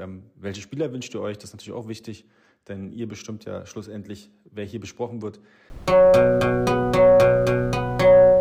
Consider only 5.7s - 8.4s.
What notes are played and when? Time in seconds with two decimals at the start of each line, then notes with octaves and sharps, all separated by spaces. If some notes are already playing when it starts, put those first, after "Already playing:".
5.88 F#3
6.14 B2
6.41 B2
6.67 B3
6.93 F#3
7.20 B2
7.47 B2
7.73 B3
7.99 F#3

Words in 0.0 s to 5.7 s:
Ähm, welche Spieler wünscht ihr euch? Das ist natürlich auch wichtig denn ihr bestimmt ja schlussendlich, wer hier besprochen wird.